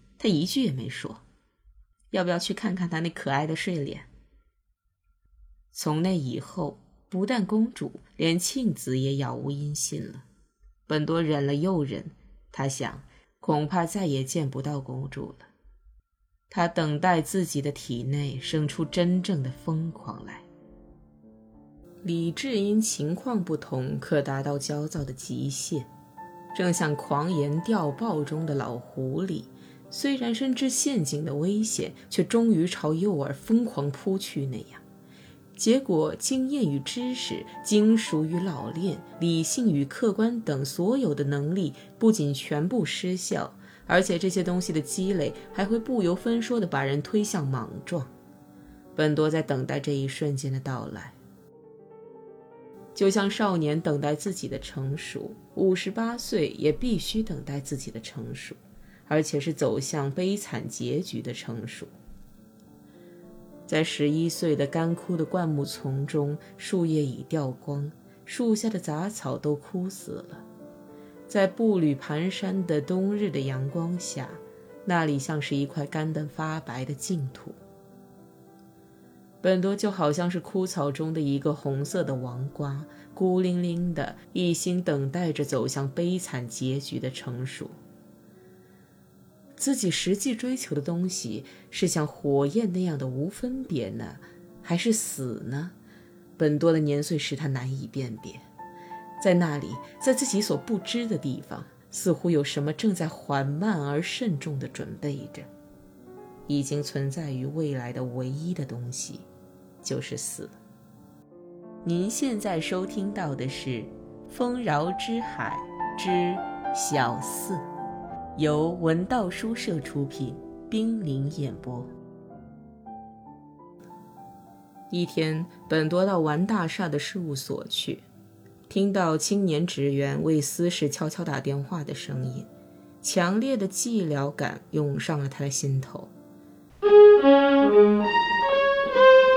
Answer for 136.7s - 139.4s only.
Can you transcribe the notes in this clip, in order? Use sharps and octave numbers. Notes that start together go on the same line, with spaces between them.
G#4
C#4
G#3
A#5
C#5
C5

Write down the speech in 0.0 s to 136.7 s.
他一句也没说。要不要去看看他那可爱的睡脸？从那以后，不但公主，连庆子也杳无音信了。本多忍了又忍，他想，恐怕再也见不到公主了。他等待自己的体内生出真正的疯狂来。理智因情况不同，可达到焦躁的极限。正像狂言钓豹中的老狐狸，虽然深知陷阱的危险，却终于朝诱饵疯狂扑去那样。结果，经验与知识、精熟与老练、理性与客观等所有的能力，不仅全部失效，而且这些东西的积累，还会不由分说地把人推向莽撞。本多在等待这一瞬间的到来，就像少年等待自己的成熟，五十八岁也必须等待自己的成熟，而且是走向悲惨结局的成熟。在十一岁的干枯的灌木丛中，树叶已掉光，树下的杂草都枯死了。在步履蹒跚的冬日的阳光下，那里像是一块干得发白的净土。本多就好像是枯草中的一个红色的王瓜，孤零零的，一心等待着走向悲惨结局的成熟。自己实际追求的东西是像火焰那样的无分别呢，还是死呢？本多的年岁使他难以辨别。在那里，在自己所不知的地方，似乎有什么正在缓慢而慎重地准备着。已经存在于未来的唯一的东西，就是死。您现在收听到的是《丰饶之海之小四》，由文道书社出品，冰凌演播。一天，本多到完大厦的事务所去，听到青年职员为私事悄悄打电话的声音，强烈的寂寥感涌上了他的心头。